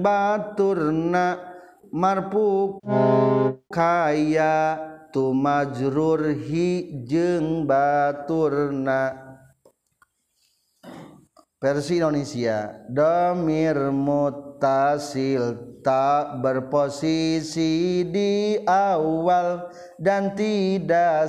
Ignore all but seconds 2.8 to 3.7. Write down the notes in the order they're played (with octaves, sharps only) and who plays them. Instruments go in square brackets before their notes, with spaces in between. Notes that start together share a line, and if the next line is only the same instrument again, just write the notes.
[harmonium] C3 G#3